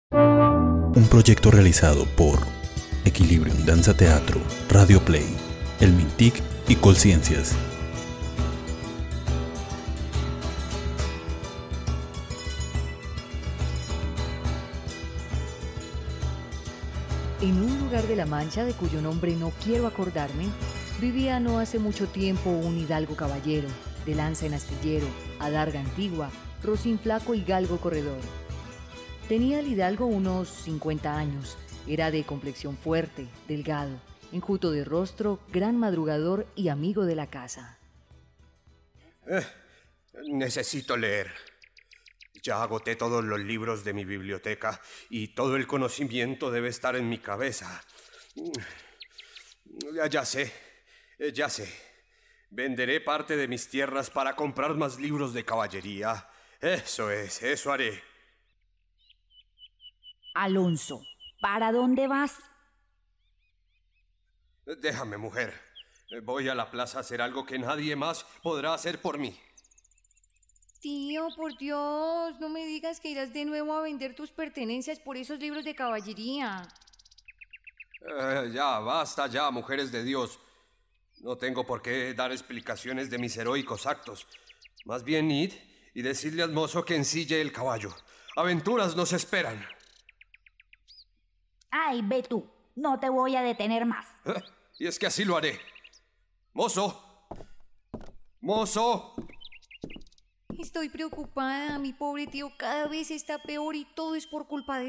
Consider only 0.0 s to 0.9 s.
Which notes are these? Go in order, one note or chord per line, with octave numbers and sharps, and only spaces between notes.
A#2 D4
E2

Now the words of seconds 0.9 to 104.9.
un proyecto realizado por Equilibrium Danza Teatro, Radio Play, El Mintic y Colciencias. En un lugar de la Mancha de cuyo nombre no quiero acordarme, vivía no hace mucho tiempo un hidalgo caballero, de lanza en astillero, adarga antigua, rocín flaco y galgo corredor. Tenía el hidalgo unos 50 años, era de complexión fuerte, delgado, enjuto de rostro, gran madrugador y amigo de la casa. Eh, necesito leer. Ya agoté todos los libros de mi biblioteca y todo el conocimiento debe estar en mi cabeza. Ya, ya sé, eh, ya sé. Venderé parte de mis tierras para comprar más libros de caballería. Eso es, eso haré. Alonso, ¿para dónde vas? Déjame, mujer. Voy a la plaza a hacer algo que nadie más podrá hacer por mí. Tío, por Dios, no me digas que irás de nuevo a vender tus pertenencias por esos libros de caballería. Eh, ya, basta ya, mujeres de Dios. No tengo por qué dar explicaciones de mis heroicos actos. Más bien id y decirle al mozo que ensille el caballo. Aventuras nos esperan. Ay, ve tú, no te voy a detener más. ¿Eh? Y es que así lo haré. Mozo. Mozo. Estoy preocupada, mi pobre tío cada vez está peor y todo es por culpa de